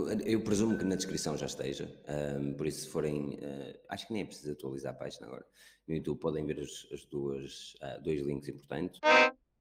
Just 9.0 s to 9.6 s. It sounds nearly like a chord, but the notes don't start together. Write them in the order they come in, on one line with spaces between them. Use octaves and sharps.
D#4 B3 C4